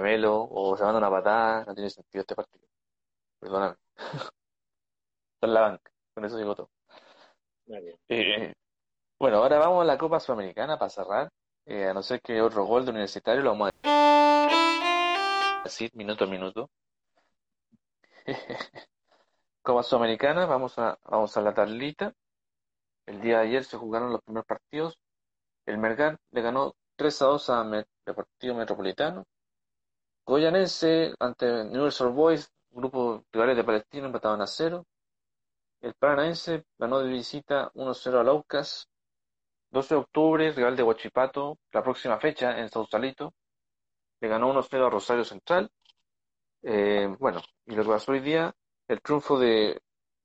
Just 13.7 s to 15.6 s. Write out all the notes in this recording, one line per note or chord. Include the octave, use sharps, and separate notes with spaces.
D4
E4
F4
G4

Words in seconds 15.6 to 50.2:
decir minuto a minuto. Copa Sudamericana, vamos a, vamos a la tablita. El día de ayer se jugaron los primeros partidos. El Mergar le ganó 3 a 2 a Deportivo Metropolitano. Goyanense ante Universal Boys, grupo rivales de Palestina, empataban a 0. El Paranaense ganó de visita 1-0 a Laucas. 12 de octubre, rival de Huachipato, la próxima fecha en Sausalito. Le ganó 1-0 a Rosario Central. Eh, bueno, y lo que pasó hoy día, el triunfo de,